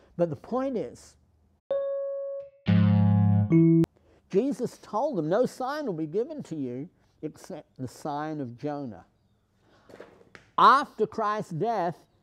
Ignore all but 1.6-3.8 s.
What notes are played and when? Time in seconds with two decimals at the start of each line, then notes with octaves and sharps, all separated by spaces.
1.71 C#5
2.68 G#2 F3
3.50 E3 E4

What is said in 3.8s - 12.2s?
Jesus told them, No sign will be given to you except the sign of Jonah after Christ's death,